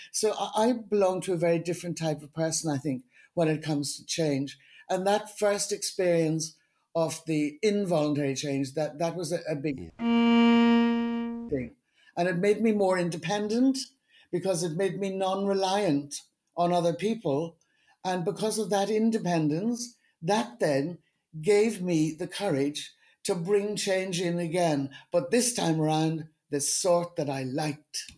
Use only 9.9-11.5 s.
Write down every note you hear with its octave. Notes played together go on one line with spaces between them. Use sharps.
A#3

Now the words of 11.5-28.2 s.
thing. And it made me more independent because it made me non reliant on other people and because of that independence, that then gave me the courage to bring change in again. But this time around, the sort that I liked.